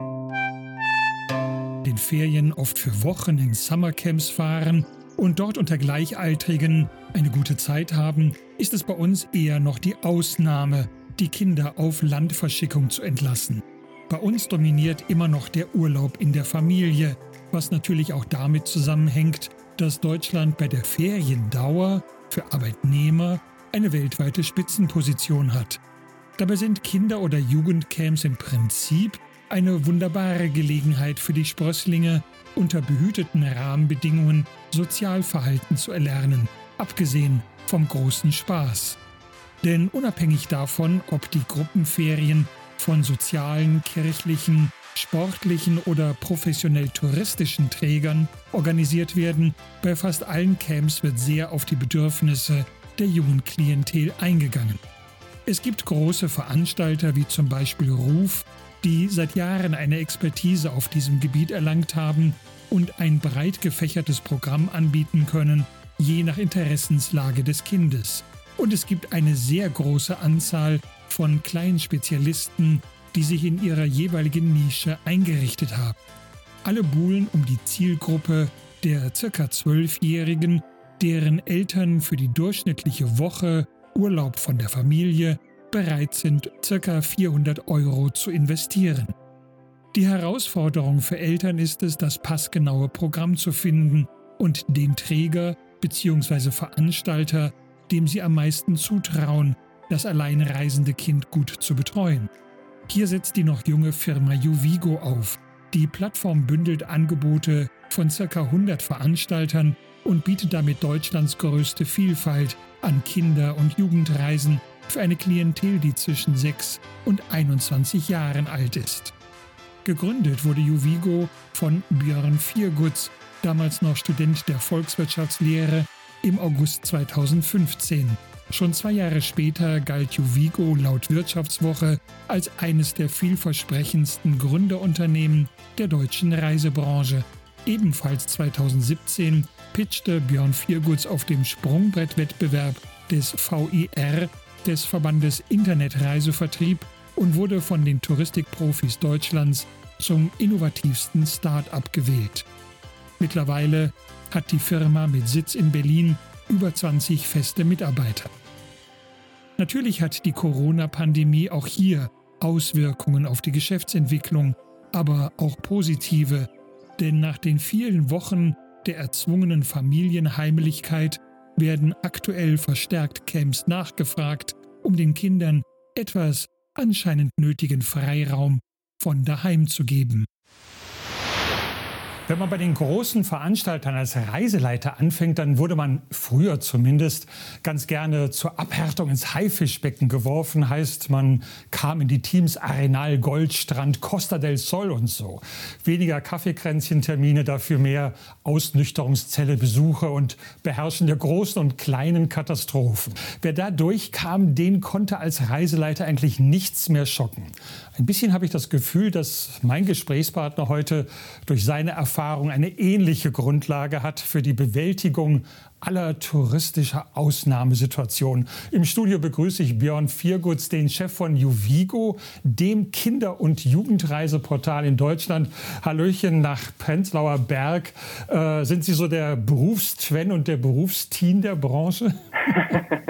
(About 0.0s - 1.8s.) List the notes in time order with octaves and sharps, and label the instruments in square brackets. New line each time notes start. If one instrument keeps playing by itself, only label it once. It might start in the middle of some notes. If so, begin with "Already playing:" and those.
Already playing: [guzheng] C3
[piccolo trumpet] G5
A5
[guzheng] C3